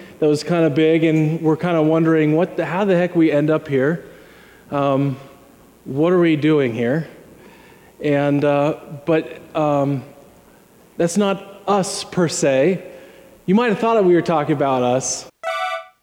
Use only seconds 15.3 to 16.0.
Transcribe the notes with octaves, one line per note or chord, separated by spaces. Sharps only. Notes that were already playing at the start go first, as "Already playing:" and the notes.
E5 F#5 D6